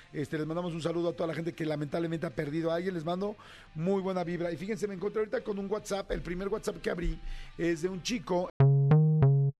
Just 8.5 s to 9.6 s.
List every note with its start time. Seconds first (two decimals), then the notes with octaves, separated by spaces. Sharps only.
8.60 C#3
8.91 D#3
9.22 C#3